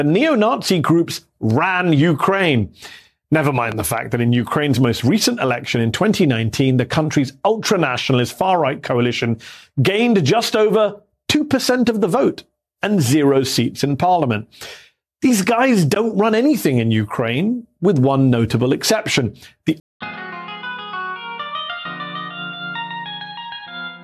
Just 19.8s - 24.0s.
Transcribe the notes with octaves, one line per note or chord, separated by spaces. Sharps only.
F3 G#3 B3 G#4
G#4
F#4
F4
G#4
B4
G#4
F#4
A#4
D5
D#5
F5
D3 F3 B3 D#5
D5
D#5
F5
F5
A#5
A#5
G#5
G#5
A#5
G#5
F3 B3 F5